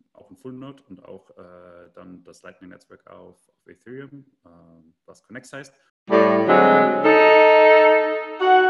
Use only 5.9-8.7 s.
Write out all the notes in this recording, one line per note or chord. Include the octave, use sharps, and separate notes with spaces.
A2 G3
D3 F#3 G#3 C4
D#4 A4
F#4 F#5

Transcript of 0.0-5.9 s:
auch ein Full Node und auch äh, dann das Lightning Netzwerk auf, auf Ethereum, äh, was Connext heißt.